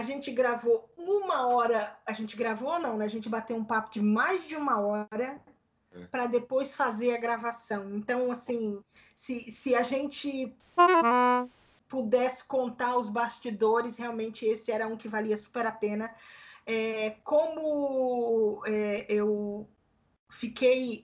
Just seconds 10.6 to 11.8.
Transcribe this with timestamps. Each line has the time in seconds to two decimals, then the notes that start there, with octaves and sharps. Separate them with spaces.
10.78 F4
10.87 F#4
10.94 E4
11.03 A#3
11.11 B3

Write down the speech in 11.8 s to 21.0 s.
pudesse contar os bastidores, realmente esse era um que valia super a pena. É, como é, eu fiquei